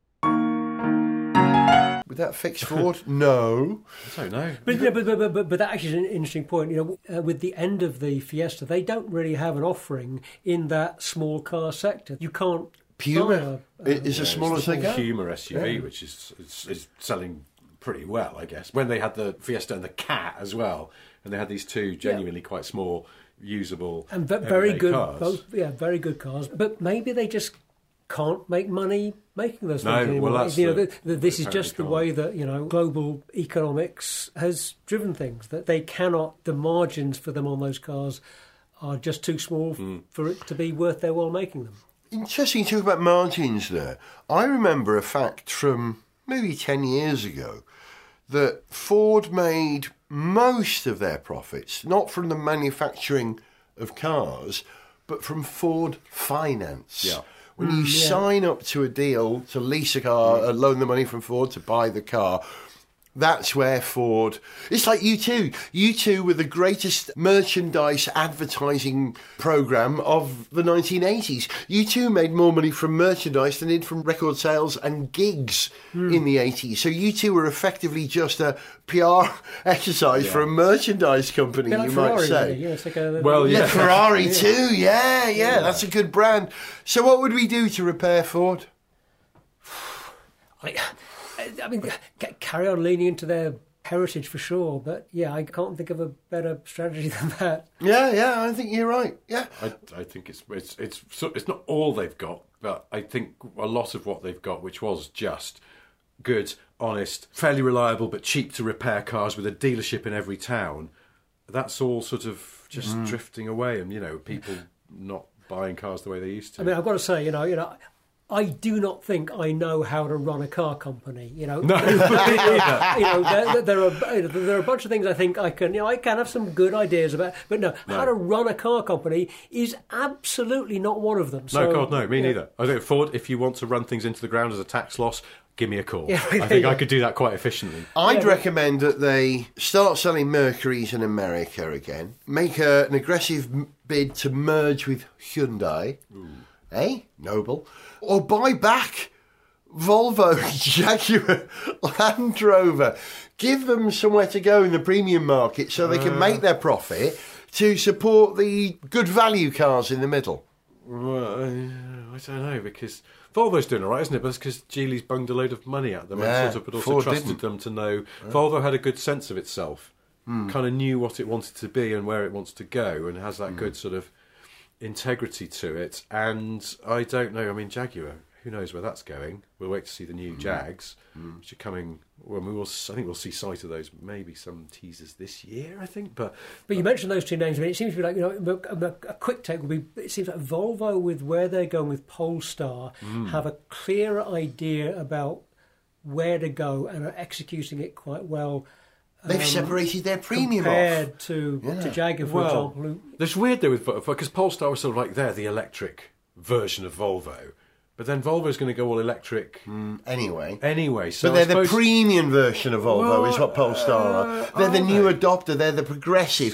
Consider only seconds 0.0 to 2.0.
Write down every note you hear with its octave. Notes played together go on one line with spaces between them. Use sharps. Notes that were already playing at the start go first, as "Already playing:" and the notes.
D#3 A#3 C#6
D#3 A#3
C#3 F#3 A#3 A#5
G#5
F5
F#5